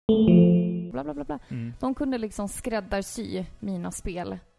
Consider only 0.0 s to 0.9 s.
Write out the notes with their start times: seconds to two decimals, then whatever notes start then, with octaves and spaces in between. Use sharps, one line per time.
0.09 A3
0.28 F3